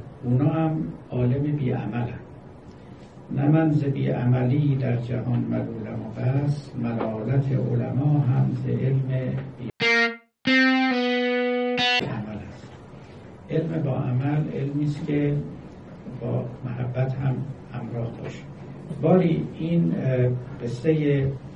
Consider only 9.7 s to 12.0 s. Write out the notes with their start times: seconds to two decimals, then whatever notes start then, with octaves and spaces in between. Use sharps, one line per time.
9.82 A#3
10.47 C4
10.91 B3
11.79 B3